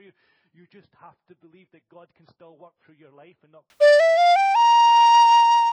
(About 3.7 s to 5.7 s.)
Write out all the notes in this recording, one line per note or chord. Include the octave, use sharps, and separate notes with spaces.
D5
E5
F5
G5
A#5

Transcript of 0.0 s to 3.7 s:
you. You just have to believe that God can still work through your life and not